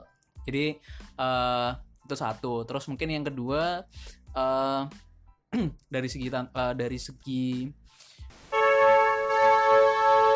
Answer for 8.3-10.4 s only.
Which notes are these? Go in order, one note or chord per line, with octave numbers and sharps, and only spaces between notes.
A4 C#5
A4 C#5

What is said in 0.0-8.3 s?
Jadi eh, itu satu. Terus mungkin yang kedua eh dari segi eh, dari segi